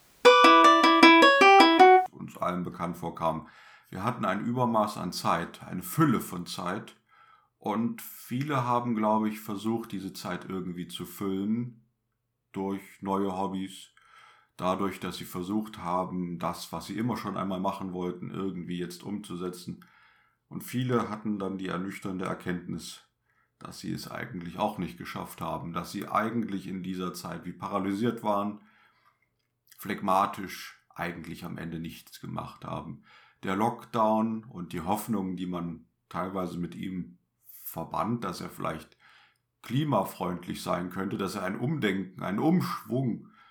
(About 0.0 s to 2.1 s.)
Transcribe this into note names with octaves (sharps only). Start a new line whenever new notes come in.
B4 D6
E4
D5
E4
E4
C#5
G4
E4
F#4